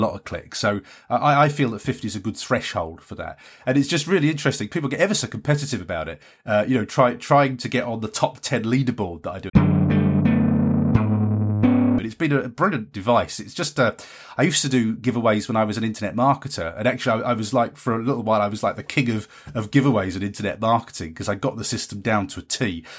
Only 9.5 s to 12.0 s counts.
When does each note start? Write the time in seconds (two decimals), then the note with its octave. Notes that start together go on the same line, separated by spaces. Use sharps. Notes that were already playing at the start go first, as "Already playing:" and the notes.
9.55 F#2 D3 F#3 G#3
9.90 G3 A3
10.25 A3 B3
10.94 G#2
11.63 B3 C#4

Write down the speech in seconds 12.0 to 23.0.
And it's been a, brilliant device. It's just, uh, I used to do giveaways when I was an internet marketer. And actually I, I was like, for a little while, I was like the king of, of giveaways and internet marketing because I got the system down to a T